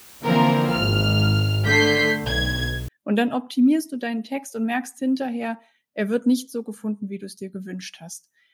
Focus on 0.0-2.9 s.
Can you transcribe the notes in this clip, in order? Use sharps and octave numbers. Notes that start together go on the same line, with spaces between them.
D3 E3 F3 A#3 C4 A#4
G#1 F6
D3 A3 G6 B6 C7
B1 G#6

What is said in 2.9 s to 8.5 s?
Und dann optimierst du deinen Text und merkst hinterher, er wird nicht so gefunden, wie du es dir gewünscht hast.